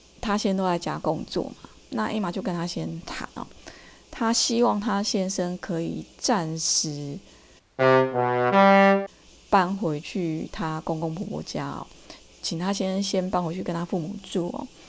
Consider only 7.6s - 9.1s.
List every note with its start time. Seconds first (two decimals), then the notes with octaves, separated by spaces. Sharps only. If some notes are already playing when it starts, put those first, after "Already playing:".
7.79 C3
8.13 B2
8.52 G3